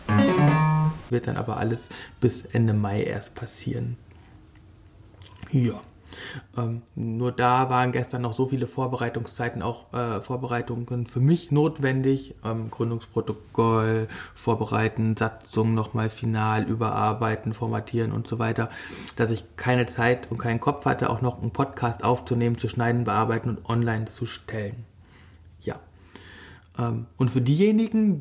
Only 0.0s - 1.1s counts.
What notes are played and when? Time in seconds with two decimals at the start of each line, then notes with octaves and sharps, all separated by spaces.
0.09 G#2
0.18 C#4
0.28 F#3
0.38 D3
0.47 D#3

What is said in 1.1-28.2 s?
wird dann aber alles bis Ende Mai erst passieren. Ja. Ähm, nur da waren gestern noch so viele Vorbereitungszeiten, auch äh, Vorbereitungen für mich notwendig. Ähm, Gründungsprotokoll vorbereiten, Satzung nochmal final überarbeiten, formatieren und so weiter, dass ich keine Zeit und keinen Kopf hatte, auch noch einen Podcast aufzunehmen, zu schneiden, bearbeiten und online zu stellen. Ja. Ähm, und für diejenigen,